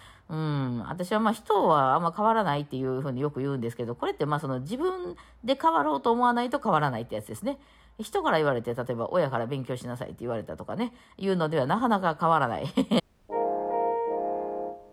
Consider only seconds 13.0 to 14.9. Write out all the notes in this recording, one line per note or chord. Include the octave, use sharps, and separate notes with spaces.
G#2 F3 A#3 A#4
A#4
G#2 F3 A#3